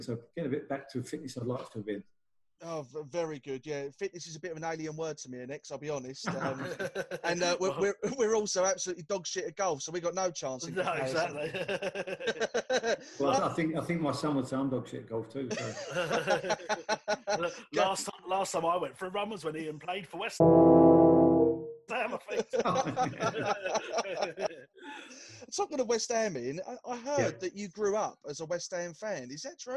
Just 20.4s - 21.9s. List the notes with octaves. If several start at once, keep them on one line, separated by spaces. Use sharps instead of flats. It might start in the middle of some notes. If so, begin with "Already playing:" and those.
Already playing: F2 C3 E3
A#4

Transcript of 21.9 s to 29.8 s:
Ham. I think. Talking of West Ham, Iain, I, I heard Yeah. that you grew up as a West Ham fan. Is that true?